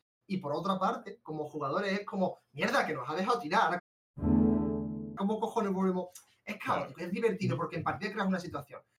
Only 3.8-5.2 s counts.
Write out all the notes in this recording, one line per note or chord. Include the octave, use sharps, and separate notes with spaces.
E2 D3 A3